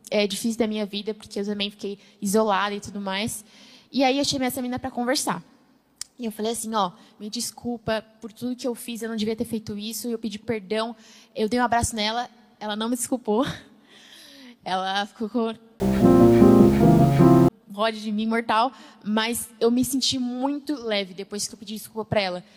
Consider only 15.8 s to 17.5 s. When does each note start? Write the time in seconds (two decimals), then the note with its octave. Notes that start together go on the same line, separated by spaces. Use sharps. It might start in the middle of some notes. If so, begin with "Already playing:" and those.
15.81 C2
16.00 A#2 F3 C4
16.20 A#2
16.40 G#3 C4 G4
16.60 C#2
16.80 C#3 E3 A#3
16.99 C#3
17.19 F3 C4 E4